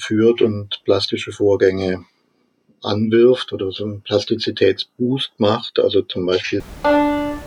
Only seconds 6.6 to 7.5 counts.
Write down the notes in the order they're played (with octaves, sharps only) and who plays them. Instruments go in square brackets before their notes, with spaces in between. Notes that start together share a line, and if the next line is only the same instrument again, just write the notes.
[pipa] D4